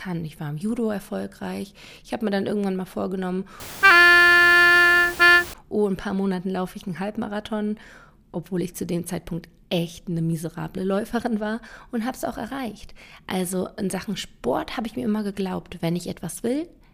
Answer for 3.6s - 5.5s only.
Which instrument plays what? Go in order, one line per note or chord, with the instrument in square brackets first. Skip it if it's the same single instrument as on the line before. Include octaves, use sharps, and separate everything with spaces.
[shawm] G4
F4
F4